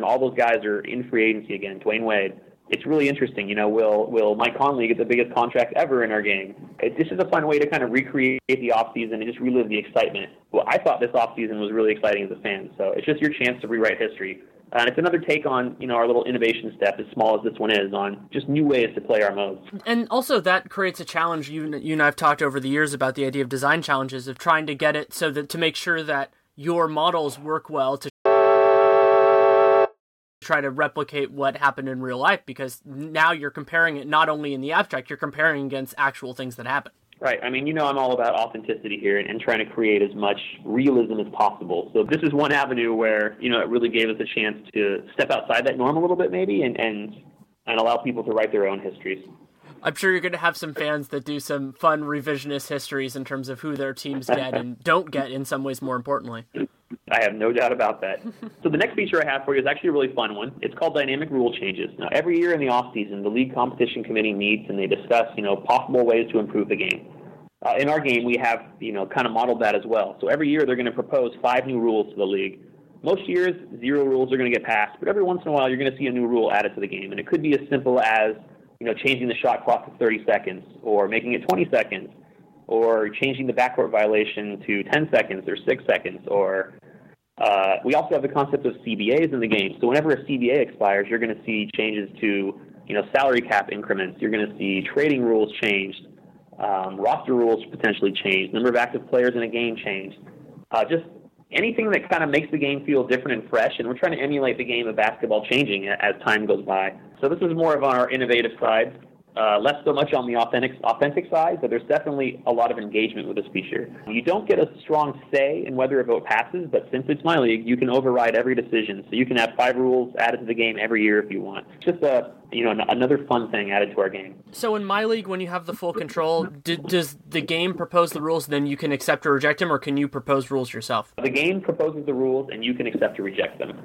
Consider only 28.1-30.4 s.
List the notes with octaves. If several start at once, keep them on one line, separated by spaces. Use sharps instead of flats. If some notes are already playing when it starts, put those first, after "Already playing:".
G4 A4 C#5 E5